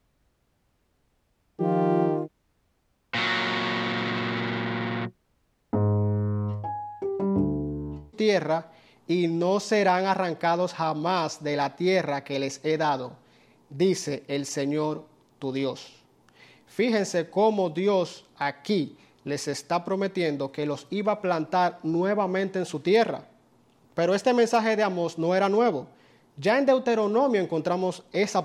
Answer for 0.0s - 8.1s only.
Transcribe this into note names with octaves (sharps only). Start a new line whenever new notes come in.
D#3 F3 F4 G4
A#2 F#3
G#2
G#5
G4
G3
D2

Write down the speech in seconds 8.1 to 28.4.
tierra y no serán arrancados jamás de la tierra que les he dado, dice el Señor tu Dios. Fíjense cómo Dios aquí les está prometiendo que los iba a plantar nuevamente en su tierra. Pero este mensaje de Amós no era nuevo. Ya en Deuteronomio encontramos esa